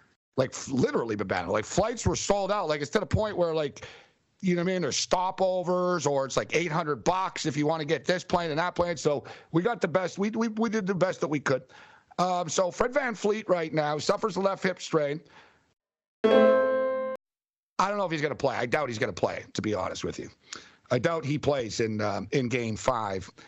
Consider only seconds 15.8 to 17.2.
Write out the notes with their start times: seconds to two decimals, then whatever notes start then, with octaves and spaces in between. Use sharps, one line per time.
16.24 A3
16.31 C4